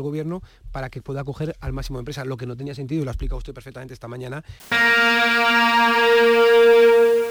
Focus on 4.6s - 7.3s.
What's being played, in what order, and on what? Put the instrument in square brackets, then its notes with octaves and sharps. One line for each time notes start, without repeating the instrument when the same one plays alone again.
[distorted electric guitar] A#3
[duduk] A#4